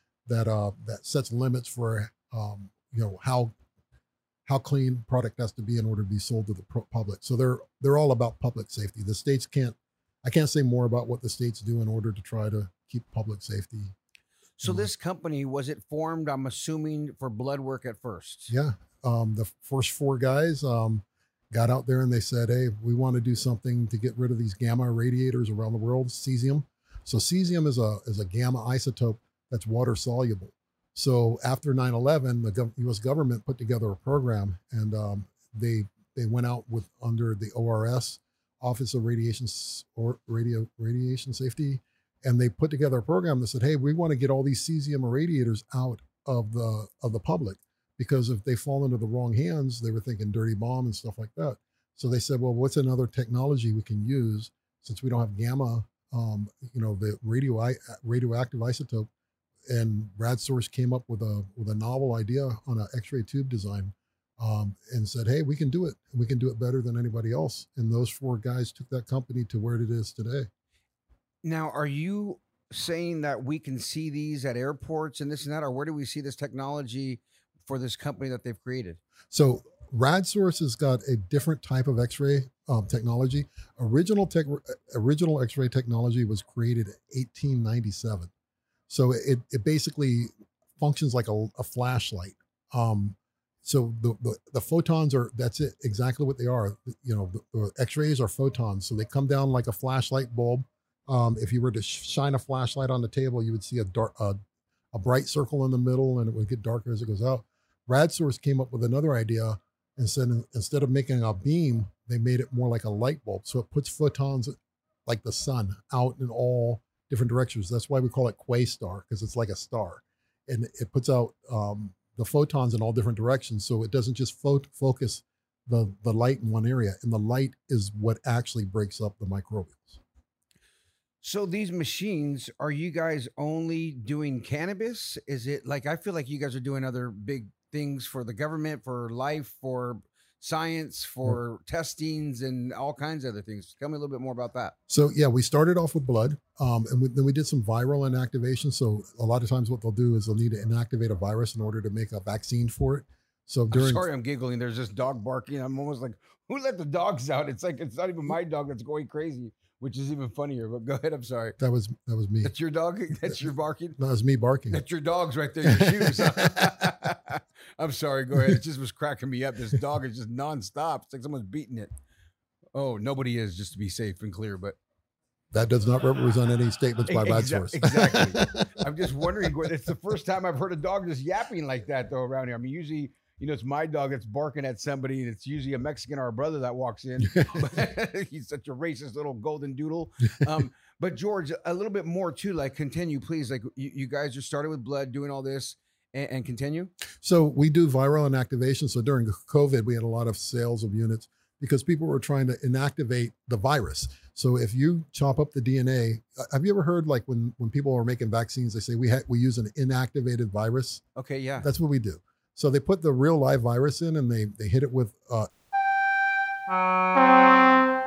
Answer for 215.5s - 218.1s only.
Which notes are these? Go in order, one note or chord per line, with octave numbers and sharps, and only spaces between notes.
G5
F#3
C4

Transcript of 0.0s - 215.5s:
that uh that sets limits for um you know how how clean product has to be in order to be sold to the public. So they're they're all about public safety. The states can't I can't say more about what the states do in order to try to keep public safety. So this company was it formed? I'm assuming for blood work at first. Yeah. Um, the first four guys um, got out there and they said, "Hey, we want to do something to get rid of these gamma radiators around the world, cesium." So cesium is a is a gamma isotope that's water soluble. So after 9/11, the gov- U.S. government put together a program, and um, they they went out with under the ORS, Office of Radiation or Radio Radiation Safety, and they put together a program that said, "Hey, we want to get all these cesium irradiators out of the of the public." because if they fall into the wrong hands, they were thinking dirty bomb and stuff like that. So they said, well, what's another technology we can use since we don't have gamma, um, you know, the radio radioactive isotope. And Rad Source came up with a with a novel idea on an X-ray tube design, um, and said, "Hey, we can do it. We can do it better than anybody else." And those four guys took that company to where it is today. Now, are you saying that we can see these at airports and this and that, or where do we see this technology for this company that they've created? So RadSource has got a different type of X-ray um, technology. Original tech, original X-ray technology was created in 1897. So it it basically functions like a, a flashlight. Um, so the, the the photons are that's it exactly what they are. You know, the, the X-rays are photons, so they come down like a flashlight bulb. Um, if you were to shine a flashlight on the table, you would see a dark a, a bright circle in the middle, and it would get darker as it goes out. RadSource came up with another idea and said instead of making a beam, they made it more like a light bulb. So it puts photons like the sun out in all different directions. That's why we call it Quastar because it's like a star, and it puts out um, the photons in all different directions. So it doesn't just fo- focus the the light in one area, and the light is what actually breaks up the microbials. So these machines, are you guys only doing cannabis? Is it like I feel like you guys are doing other big things for the government, for life, for science, for testings, and all kinds of other things. Tell me a little bit more about that. So yeah, we started off with blood, um, and we, then we did some viral inactivation. So a lot of times, what they'll do is they'll need to inactivate a virus in order to make a vaccine for it. So I'm during sorry, I'm giggling. There's this dog barking. I'm almost like, who let the dogs out? It's like it's not even my dog that's going crazy, which is even funnier. But go ahead. I'm sorry. that was that was me. That's your dog. That's your barking. That was me barking. That's your dogs right there. Your shoes. I'm sorry. Go ahead. It just was cracking me up. This dog is just nonstop. It's like someone's beating it. Oh, nobody is, just to be safe and clear. But That does not represent any statements by Exa- source. Exactly. I'm just wondering. It's the first time I've heard a dog just yapping like that though around here. I mean, usually, you know, it's my dog that's barking at somebody, and it's usually a Mexican or a brother that walks in. He's such a racist little golden doodle. Um, but George, a little bit more too. Like, continue, please. Like, you, you guys just started with blood, doing all this, and, and continue. So we do viral inactivation. So during COVID, we had a lot of sales of units because people were trying to inactivate the virus. So if you chop up the DNA, uh, have you ever heard like when when people are making vaccines, they say we ha- we use an inactivated virus. Okay, yeah. That's what we do. So they put the real live virus in and they they hit it with uh,